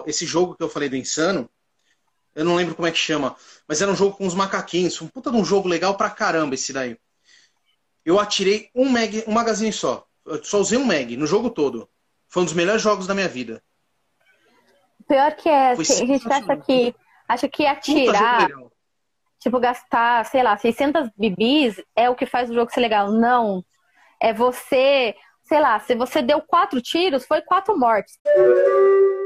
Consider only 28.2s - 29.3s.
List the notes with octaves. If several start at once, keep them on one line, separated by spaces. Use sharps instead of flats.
D5
F#4
B4
C#5
G4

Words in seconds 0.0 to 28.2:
Esse jogo que eu falei do Insano, eu não lembro como é que chama, mas era um jogo com uns macaquinhos. Um puta de um jogo legal pra caramba esse daí. Eu atirei um, mag, um magazine só. Eu só usei um mag no jogo todo. Foi um dos melhores jogos da minha vida. Pior que é, Foi assim, a gente acha que, acha que atirar, tipo, gastar, sei lá, 600 bibis é o que faz o jogo ser legal. Não. É você, sei lá, se você deu quatro tiros, foi quatro mortes.